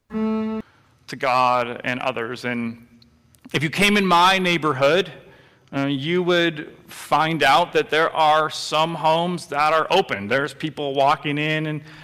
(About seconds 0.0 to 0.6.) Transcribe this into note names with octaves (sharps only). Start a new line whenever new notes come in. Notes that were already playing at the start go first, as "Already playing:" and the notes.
A3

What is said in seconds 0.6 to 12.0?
to God and others. And if you came in my neighborhood, uh, you would find out that there are some homes that are open. There's people walking in and